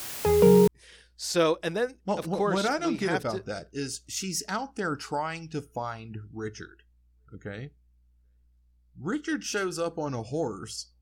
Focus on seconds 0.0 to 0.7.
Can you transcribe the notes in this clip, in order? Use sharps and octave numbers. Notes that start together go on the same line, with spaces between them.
E2 G#4
C#3 F#3 A#4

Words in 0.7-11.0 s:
so and then Well, of course what I don't get about to- that is she's out there trying to find Richard. Okay. Richard shows up on a horse.